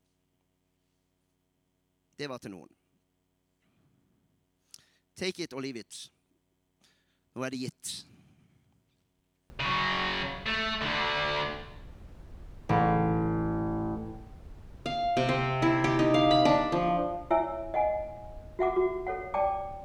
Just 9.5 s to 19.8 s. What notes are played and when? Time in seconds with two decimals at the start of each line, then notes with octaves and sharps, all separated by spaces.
9.60 C#3 F#3
10.46 A3
10.82 D2 D3
12.69 A1
14.86 F5
15.17 C3
15.29 C4
15.62 E4
15.84 G4
15.99 D#4
16.14 F5
16.31 B5
16.45 D4
16.72 F3
17.30 E4 C#5 E5 G#5 E6
17.74 D#5 F#5 G#5
18.59 F#4 E5 F#5 D6
18.76 F#4
19.07 A4 C#5 F#5
19.34 D5 G5 A5 D6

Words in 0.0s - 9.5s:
Det var til noen. Take it or leave it. Nå er det gitt.